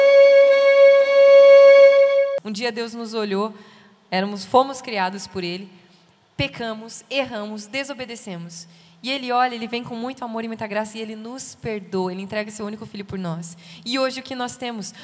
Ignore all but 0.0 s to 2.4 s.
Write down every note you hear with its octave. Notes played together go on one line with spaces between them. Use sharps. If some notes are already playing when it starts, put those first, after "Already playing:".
Already playing: C#5
C#5
C#5